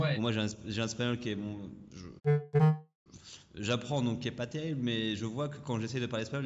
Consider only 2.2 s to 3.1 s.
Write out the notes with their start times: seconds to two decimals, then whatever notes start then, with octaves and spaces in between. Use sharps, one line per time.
2.26 D3
2.54 D3
2.60 D#3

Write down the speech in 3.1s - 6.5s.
J'apprends, donc qui est pas terrible, mais je vois que quand j'essaie de parler espagnol,